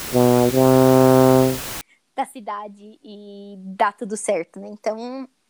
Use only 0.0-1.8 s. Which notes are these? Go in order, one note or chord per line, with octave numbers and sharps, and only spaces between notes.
B2
C3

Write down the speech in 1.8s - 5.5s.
da cidade e dar tudo certo, né? Então,